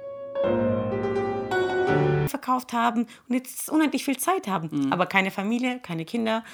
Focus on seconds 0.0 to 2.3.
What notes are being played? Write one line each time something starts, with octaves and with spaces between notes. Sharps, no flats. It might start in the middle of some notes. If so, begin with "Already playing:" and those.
Already playing: C#5
C#5
A#1 G#2 F3 A#3 C5
G4
G4
G4
F#4
F#4
D2 D3 F#3 G4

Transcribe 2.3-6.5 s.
verkauft haben und jetzt unendlich viel Zeit haben. Mhm. Aber keine Familie, keine Kinder.